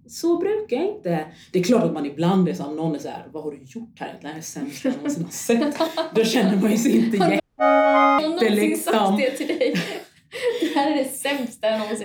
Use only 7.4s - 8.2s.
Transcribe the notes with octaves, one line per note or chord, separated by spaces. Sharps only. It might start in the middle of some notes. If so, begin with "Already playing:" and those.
C#4 D#5 F#5
C#4 C#6
C6 D#6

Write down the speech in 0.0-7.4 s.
Så brukar jag inte. Det är klart att man ibland är så någon är såhär, vad har du gjort här egentligen? Det här är det sämsta jag någonsin har sett. Då känner man ju sig inte jätte liksom.